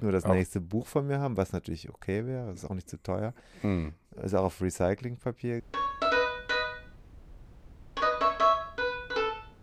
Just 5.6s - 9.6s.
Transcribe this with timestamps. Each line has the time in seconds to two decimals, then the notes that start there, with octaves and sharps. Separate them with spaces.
5.74 C#5
6.02 E5
6.12 B4 D#5
6.49 B4 D#5
7.97 C#5
8.02 B4 D#5
8.21 C#5 E5
8.40 C#5 E5
8.78 B4
9.10 B4
9.16 A4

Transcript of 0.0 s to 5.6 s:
nur das nächste Buch von mir haben, was natürlich okay wäre, ist auch nicht zu teuer, Hm. ist auch auf Recyclingpapier